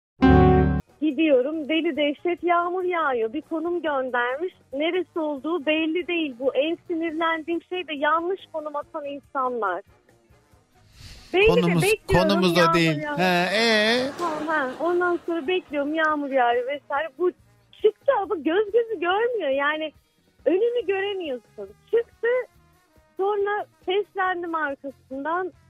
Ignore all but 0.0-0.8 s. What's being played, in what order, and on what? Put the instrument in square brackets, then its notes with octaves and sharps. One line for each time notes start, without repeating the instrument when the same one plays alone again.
[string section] D2 G2 F#3 [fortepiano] C4 [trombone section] F#4